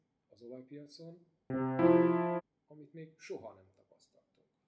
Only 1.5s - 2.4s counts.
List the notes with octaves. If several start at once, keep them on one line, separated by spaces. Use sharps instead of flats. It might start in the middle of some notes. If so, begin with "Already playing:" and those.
Already playing: C3
F3 E4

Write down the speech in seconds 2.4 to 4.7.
amit még soha nem tapasztaltunk.